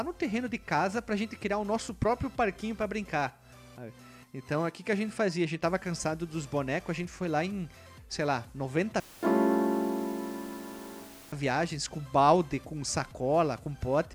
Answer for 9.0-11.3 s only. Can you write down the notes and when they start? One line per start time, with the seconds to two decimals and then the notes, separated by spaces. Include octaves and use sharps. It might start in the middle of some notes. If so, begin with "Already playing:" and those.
9.23 G3 A3 C#4 E4 F4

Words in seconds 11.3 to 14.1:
viagens com balde, com sacola, com pote,